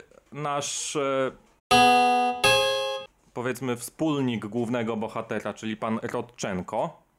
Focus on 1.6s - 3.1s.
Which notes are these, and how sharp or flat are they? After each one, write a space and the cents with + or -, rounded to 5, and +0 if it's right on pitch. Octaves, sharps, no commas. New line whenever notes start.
B3 +0 G#4 +0
G#4 +0 C5 +35 G#5 -5